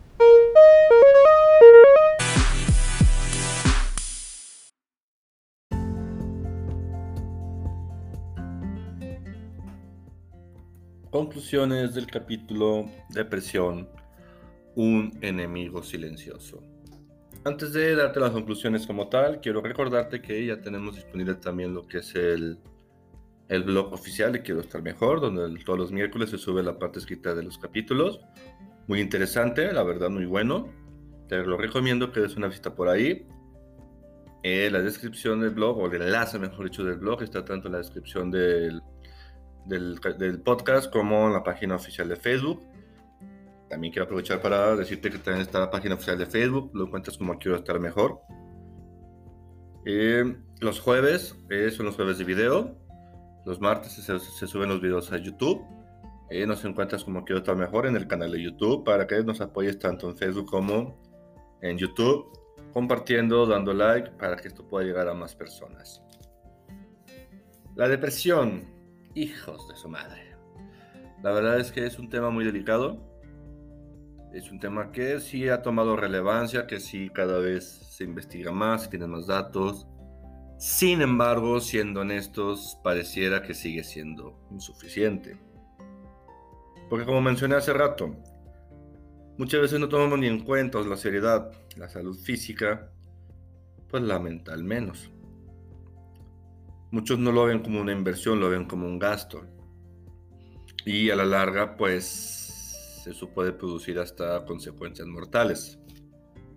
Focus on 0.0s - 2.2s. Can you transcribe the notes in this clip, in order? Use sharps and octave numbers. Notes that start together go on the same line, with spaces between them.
A#4
D#5
A#4
C#5
C#5
D#5
A#4
A#4
C#5
D#5